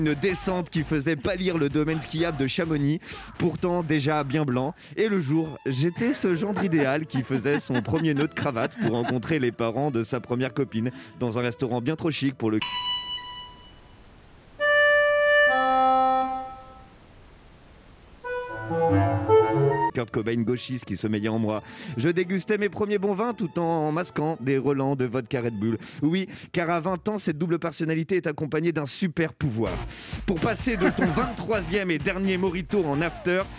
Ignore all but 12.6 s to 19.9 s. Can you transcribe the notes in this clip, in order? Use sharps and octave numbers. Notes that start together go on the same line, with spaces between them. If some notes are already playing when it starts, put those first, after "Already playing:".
B5
D5
C4
B4
A2
E3
G2
A2
A4
A2
C#3
A#5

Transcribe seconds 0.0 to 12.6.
une descente qui faisait pâlir le domaine skiable de Chamonix, pourtant déjà bien blanc. Et le jour, j'étais ce gendre idéal qui faisait son premier nœud de cravate pour rencontrer les parents de sa première copine dans un restaurant bien trop chic pour le